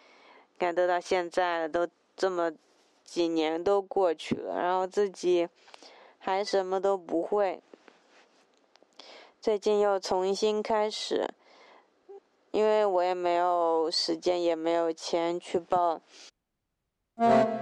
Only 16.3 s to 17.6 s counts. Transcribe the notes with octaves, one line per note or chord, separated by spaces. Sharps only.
C3 A3 A#3